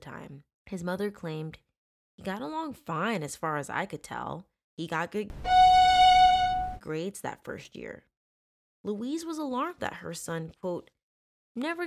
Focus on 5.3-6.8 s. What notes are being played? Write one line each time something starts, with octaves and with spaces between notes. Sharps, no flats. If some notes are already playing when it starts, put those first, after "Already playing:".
F#5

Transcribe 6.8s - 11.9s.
grades that first year. Louise was alarmed that her son, quote, never